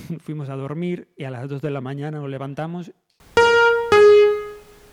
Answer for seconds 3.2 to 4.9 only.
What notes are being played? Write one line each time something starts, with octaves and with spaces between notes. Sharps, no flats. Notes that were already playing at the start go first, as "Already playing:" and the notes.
A#4
G#4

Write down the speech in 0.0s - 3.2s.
fuimos a dormir y a las 2 de la mañana nos levantamos